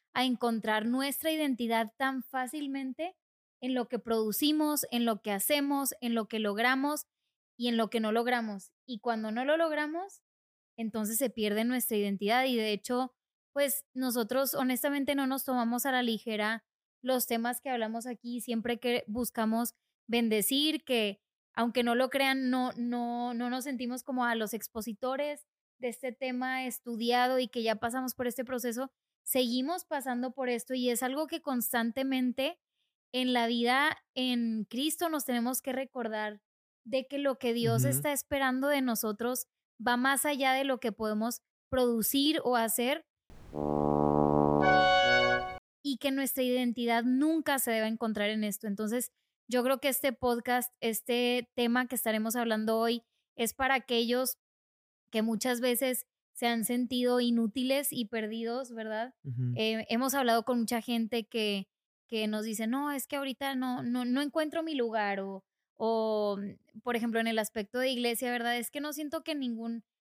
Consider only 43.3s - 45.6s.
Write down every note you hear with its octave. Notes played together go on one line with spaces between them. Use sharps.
D2
C#5 F#5
B2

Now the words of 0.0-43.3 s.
a encontrar nuestra identidad tan fácilmente en lo que producimos, en lo que hacemos, en lo que logramos y en lo que no logramos. Y cuando no lo logramos, entonces se pierde nuestra identidad y de hecho, pues nosotros honestamente no nos tomamos a la ligera los temas que hablamos aquí, siempre que buscamos bendecir, que aunque no lo crean, no, no, no nos sentimos como a los expositores de este tema estudiado y que ya pasamos por este proceso, seguimos pasando por esto y es algo que constantemente en la vida en Cristo nos tenemos que recordar de que lo que Dios está esperando de nosotros va más allá de lo que podemos producir o hacer